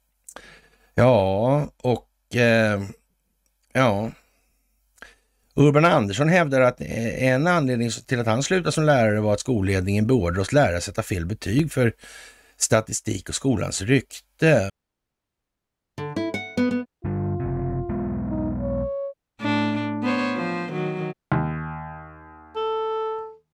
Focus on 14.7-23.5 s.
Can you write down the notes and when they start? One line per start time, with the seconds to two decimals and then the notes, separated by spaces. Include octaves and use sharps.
15.98 D3
16.16 E4
16.34 F#5
16.57 B3
16.71 B3
17.05 G2 D3 G3 F4
17.40 F#1 C3
17.89 B1 G#3 B3
18.28 D#4
18.60 C#5
19.40 A2 D4
20.03 B3 C5 C#5
20.35 F3 C5
20.73 D#3 F#3
21.32 D#2
22.56 A4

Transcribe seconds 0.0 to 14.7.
Ja, och eh, ja. Urban Andersson hävdar att eh, en anledning till att han slutade som lärare var att skolledningen beordrade oss lärare att sätta fel betyg för statistik och skolans rykte.